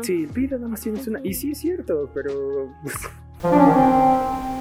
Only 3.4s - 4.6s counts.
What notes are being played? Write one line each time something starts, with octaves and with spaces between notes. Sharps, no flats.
F3
D4
C#4
D#3
C4